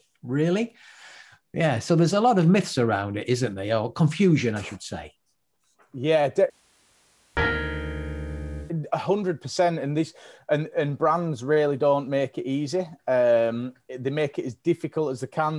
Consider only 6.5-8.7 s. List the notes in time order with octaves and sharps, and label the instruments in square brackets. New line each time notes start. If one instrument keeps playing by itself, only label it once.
[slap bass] D2 D#3 [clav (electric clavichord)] A#4 [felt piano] G#6 B6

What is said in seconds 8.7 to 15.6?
a hundred percent. And this and and brands really don't make it easy. Um, they make it as difficult as they can.